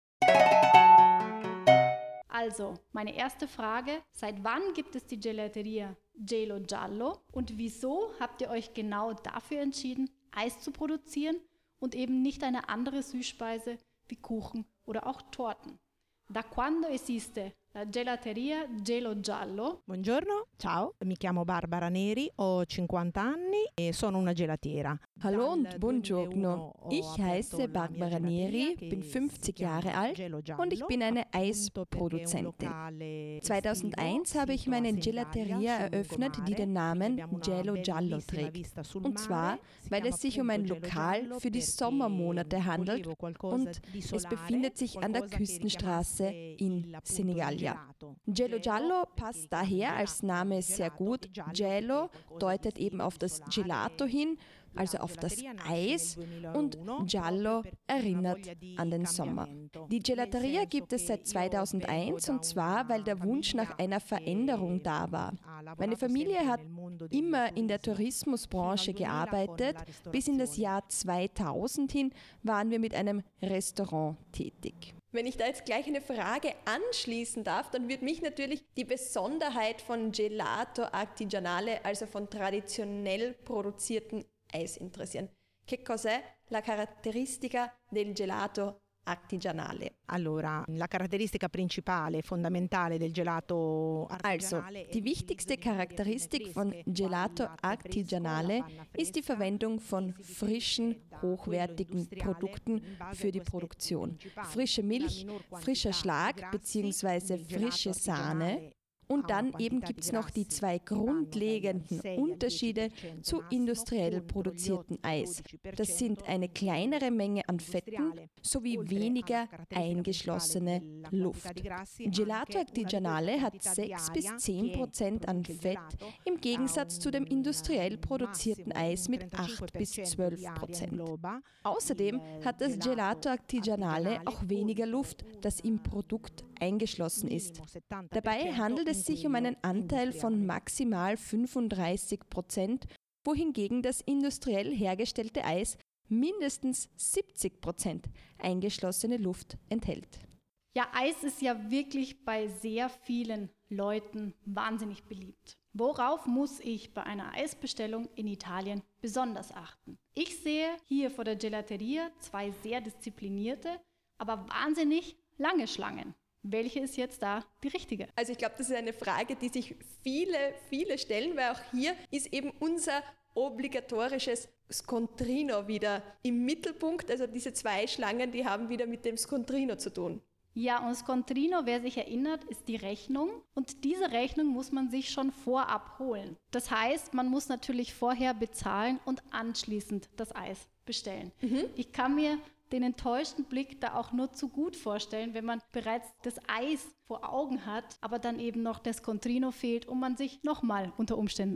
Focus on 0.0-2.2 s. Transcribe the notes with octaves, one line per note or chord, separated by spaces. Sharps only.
F#5
F#3 C#5 E5
G#5
D#5 F#5
A5
F#3 E5 G#5
F#5 A5
F#3 F#5 A5
F#3
A3
F#3
C3 D#5 F#5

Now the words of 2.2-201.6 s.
Also, meine erste Frage, seit wann gibt es die Gelateria Gelo Giallo und wieso habt ihr euch genau dafür entschieden, Eis zu produzieren und eben nicht eine andere Süßspeise wie Kuchen oder auch Torten? Da quando esiste la gelateria Gelo Giallo. Buongiorno, ciao, mi chiamo Barbara Neri, ho 50 anni e sono una gelatiera. Hallo und buongiorno. Ich heiße Barbara Neri, bin 50 Jahre alt und ich bin eine Eisproduzentin. 2001 habe ich meine Gelateria eröffnet, die den Namen Gelo Giallo trägt. Und zwar, weil es sich um ein Lokal für die Sommermonate handelt und es befindet sich an der Küstenstraße in Senigallia. Gelo Giallo passt daher als Name sehr gut. Gelo deutet eben auf das Gelato hin also auf das Eis, und Giallo erinnert an den Sommer. Die Gelateria gibt es seit 2001 und zwar, weil der Wunsch nach einer Veränderung da war. Meine Familie hat immer in der Tourismusbranche gearbeitet. Bis in das Jahr 2000 hin waren wir mit einem Restaurant tätig. Wenn ich da jetzt gleich eine Frage anschließen darf, dann wird mich natürlich die Besonderheit von Gelato Artigianale, also von traditionell produzierten Eis interessieren. Che cos'è la caratteristica del gelato artigianale. Allora, la caratteristica principale, fondamentale del gelato artigianale Also, die wichtigste Charakteristik von Gelato Artigianale ist die Verwendung von frischen, hochwertigen Produkten für die Produktion. Frische Milch, frischer Schlag bzw. frische Sahne und dann eben gibt es noch die zwei grundlegenden Unterschiede zu industriell produziertem Eis. Das sind eine kleinere Menge an Fetten sowie weniger eingeschlossene Luft. Gelato Artigianale hat 6 bis 10 Prozent an Fett im Gegensatz zu dem industriell produzierten Eis mit 8 bis 12 Prozent. Außerdem hat das Gelato Artigianale auch weniger Luft, das im Produkt eingeschlossen ist. Dabei handelt es sich um einen Anteil von maximal 35 Prozent, wohingegen das industriell hergestellte Eis mindestens 70 Prozent eingeschlossene Luft enthält. Ja, Eis ist ja wirklich bei sehr vielen Leuten wahnsinnig beliebt. Worauf muss ich bei einer Eisbestellung in Italien besonders achten? Ich sehe hier vor der Gelateria zwei sehr disziplinierte, aber wahnsinnig lange Schlangen. Welche ist jetzt da die richtige? Also ich glaube, das ist eine Frage, die sich viele, viele stellen, weil auch hier ist eben unser obligatorisches Scontrino wieder im Mittelpunkt. Also diese zwei Schlangen, die haben wieder mit dem Scontrino zu tun. Ja, und Scontrino, wer sich erinnert, ist die Rechnung. Und diese Rechnung muss man sich schon vorab holen. Das heißt, man muss natürlich vorher bezahlen und anschließend das Eis bestellen. Mhm. Ich kann mir den enttäuschten Blick da auch nur zu gut vorstellen, wenn man bereits das Eis vor Augen hat, aber dann eben noch das Contrino fehlt und man sich nochmal unter Umständen